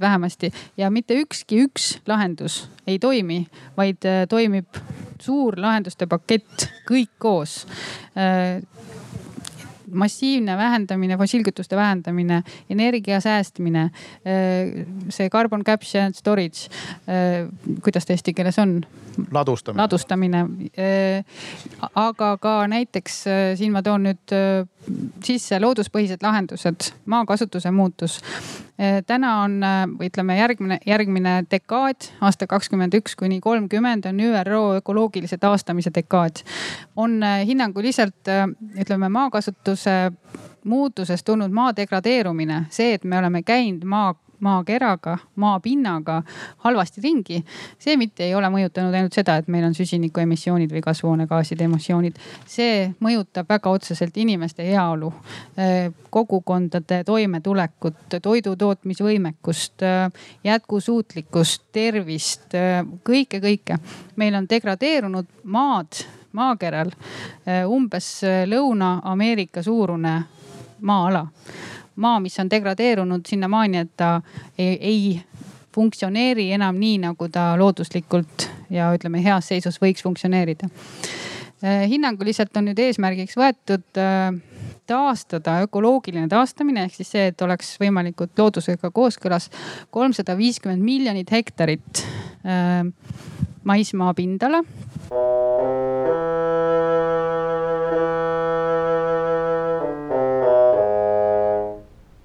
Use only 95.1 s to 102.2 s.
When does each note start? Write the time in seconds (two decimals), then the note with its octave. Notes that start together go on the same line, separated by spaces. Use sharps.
95.11 B2
95.58 C3
96.05 E3
97.92 E3
99.80 D3
100.10 C3
100.42 B2
100.72 G#2